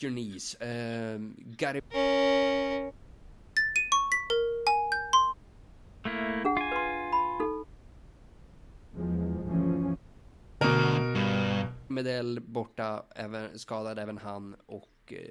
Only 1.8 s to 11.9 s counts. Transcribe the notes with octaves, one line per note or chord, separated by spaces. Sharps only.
C#4 A#4
A6
D#7
C#6
B6
A#4
G#5
G6
C6
A3 A#3 E4
D4 G#4 F#5
F4 G#5
B4 C6
B5
D#4 A4
E2 F3 G#3
G1 D2 E3 F3 C#4
D2 B2 D3 A#4
G2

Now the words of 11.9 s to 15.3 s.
Medell borta, även, skadad även han och,